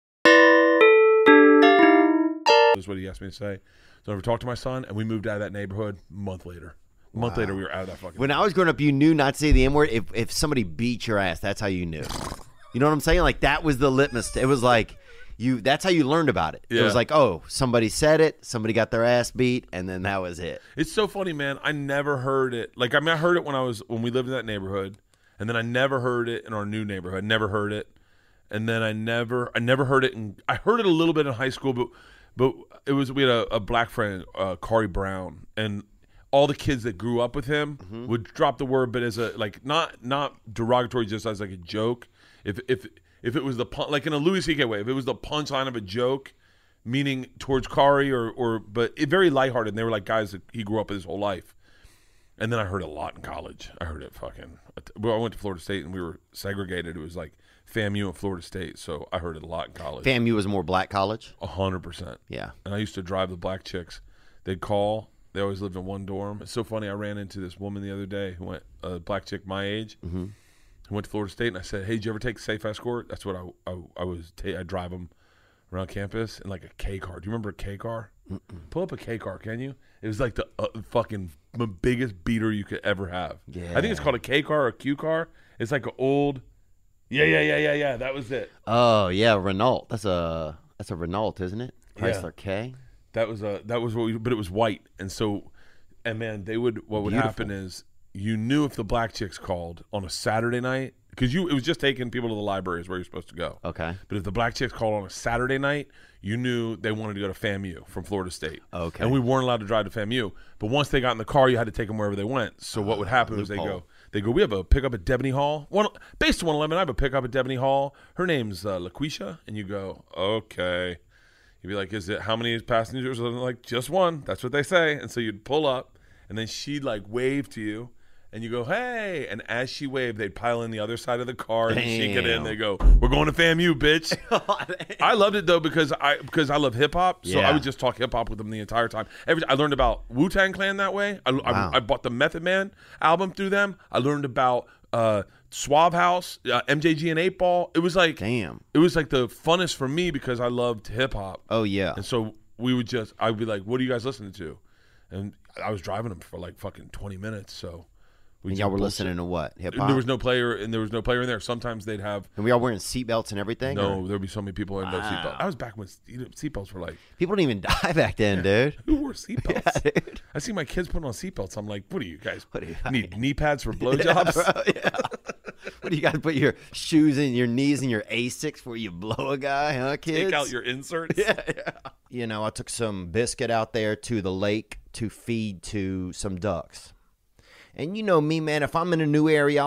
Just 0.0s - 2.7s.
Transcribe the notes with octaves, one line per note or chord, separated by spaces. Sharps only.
E4 B4 D5 C6 A6 A#6
A4
D4 G4 A4
G4 F5 A6
D#4 E4
A#4 D5 A5 A#5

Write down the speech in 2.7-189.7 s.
This is what he asked me to say. Don't ever talk to my son. And we moved out of that neighborhood. A month later, a month later, we were out of that fucking. When I was growing up, you knew not to say the N word. If if somebody beat your ass, that's how you knew. You know what I'm saying? Like that was the litmus. It was like you. That's how you learned about it. It Yeah. was like, oh, somebody said it, somebody got their ass beat, and then that was it. It's so funny, man. I never heard it. Like I mean, I heard it when I was when we lived in that neighborhood, and then I never heard it in our new neighborhood. Never heard it, and then I never I never heard it. In, I heard it a little bit in high school, but but it was we had a, a black friend, uh, Corey Brown, and all the kids that grew up with him would drop the word, but as a like not not derogatory, just as like a joke. If if if it was the pun, like in a Louis C.K. way, if it was the punchline of a joke, meaning towards Kari or or but it very lighthearted. And they were like guys that he grew up with his whole life. And then I heard a lot in college. I heard it fucking. Well, I went to Florida State and we were segregated. It was like FAMU and Florida State, so I heard it a lot in college. FAMU was more black college. A hundred percent. Yeah. And I used to drive the black chicks. They'd call. They always lived in one dorm. It's so funny. I ran into this woman the other day who went a black chick my age, Mm-hmm. who went to Florida State, and I said, "Hey, did you ever take Safe Escort?" That's what I I, I was. Ta- I drive them around campus in like a K car. Do you remember a K car? Pull up a K car, can you? It was like the uh, fucking m- biggest beater you could ever have. Yeah. I think it's called a K car or a Q car. It's like an old. Yeah, yeah, yeah, yeah, yeah. That was it. Oh yeah, Renault. That's a that's a Renault, isn't it? Yeah. Chrysler K. That was a that was what we, but it was white, and so, and man, they would what would Beautiful. happen is you knew if the black chicks called on a Saturday night because you it was just taking people to the library is where you're supposed to go. Okay. But if the black chicks called on a Saturday night, you knew they wanted to go to FAMU from Florida State. Okay. And we weren't allowed to drive to FAMU. But once they got in the car, you had to take them wherever they went. So what would happen was they go, they go, we have a pickup at Debony Hall. One based on 111, I have a pickup at Debony Hall. Her name's uh, LaQuisha, and you go, okay. You'd be like, is it how many passengers? And they're like, just one. That's what they say. And so you'd pull up, and then she'd like wave to you, and you go, "Hey!" And as she waved, they'd pile in the other side of the car, and she get in. They go, "We're going to FAMU, bitch." I loved it though because I because I love hip hop, so Yeah. I would just talk hip hop with them the entire time. Every I learned about Wu Tang Clan that way. I, I- Wow. I, bought the Method Man album through them. I learned about uh, Suave House, uh, MJG and Eight Ball. It was like Damn. It was like the funnest for me because I loved hip hop. Oh yeah. And so we would just, I'd be like, "What are you guys listening to?" And I was driving them for like fucking twenty minutes. So we And y'all were bullshit. listening to what? Hip hop. There was no player, and there was no player in there. Sometimes they'd have. And we all wearing seatbelts and everything. No, or- there'd be so many people in no Wow. seatbelt. I was back when you know, seatbelts were like. people didn't even die back then, dude. Who wore seatbelts? Yeah, dude. I see my kids putting on seatbelts. I'm like, what are you guys? What are you- need knee pads for blowjobs? Yeah. What do you got to put your shoes in your knees and your Asics where you blow a guy, huh, kids? Take out your inserts. Yeah, yeah. You know, I took some biscuit out there to the lake to feed to some ducks. And you know me, man, if I'm in a new area, I